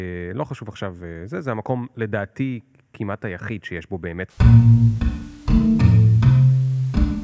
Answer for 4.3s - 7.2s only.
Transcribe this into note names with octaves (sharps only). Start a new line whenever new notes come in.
A1 A#2
D4
D#3 A3
F2 A2
C3
G#3 D4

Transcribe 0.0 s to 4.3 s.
לא חשוב עכשיו זה, זה המקום לדעתי כמעט היחיד שיש בו באמת